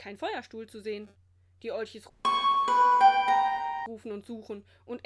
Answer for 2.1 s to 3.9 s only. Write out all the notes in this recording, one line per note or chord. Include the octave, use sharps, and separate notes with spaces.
C#6
B4
G5
A#5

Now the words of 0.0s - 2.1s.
kein Feuerstuhl zu sehen. Die Olchis